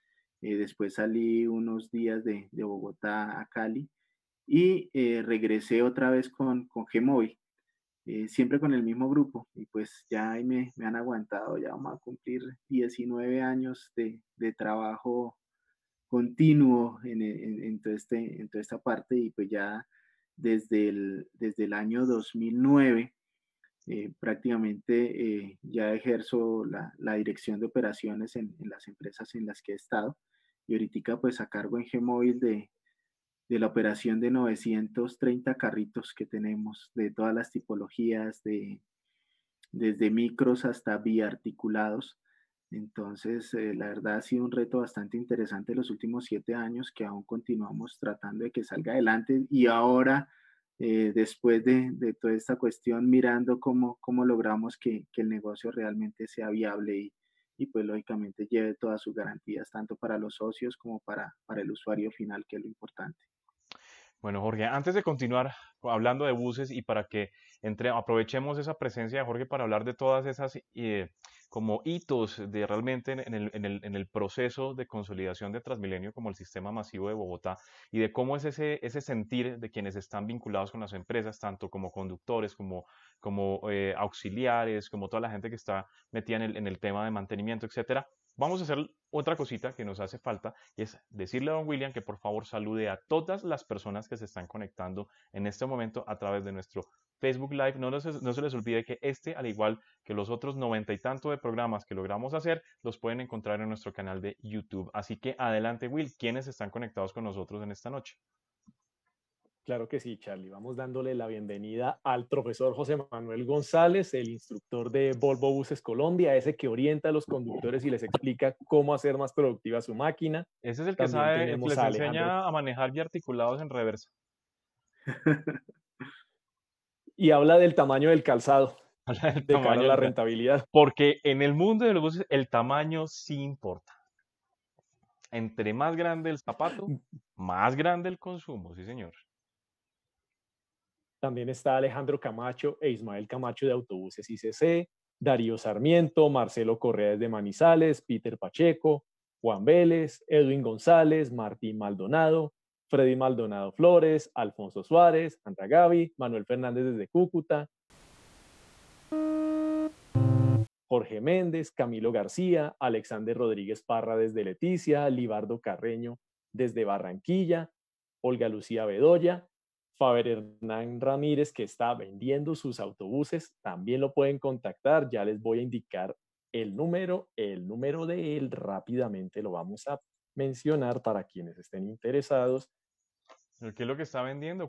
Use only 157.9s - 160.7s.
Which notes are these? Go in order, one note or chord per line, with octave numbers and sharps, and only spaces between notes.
D#4
A2 C3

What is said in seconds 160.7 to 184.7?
Jorge Méndez, Camilo García, Alexander Rodríguez Parra desde Leticia, Libardo Carreño desde Barranquilla, Olga Lucía Bedoya, Faber Hernán Ramírez, que está vendiendo sus autobuses, también lo pueden contactar. Ya les voy a indicar el número, el número de él rápidamente lo vamos a mencionar para quienes estén interesados. ¿Qué es lo que está vendiendo?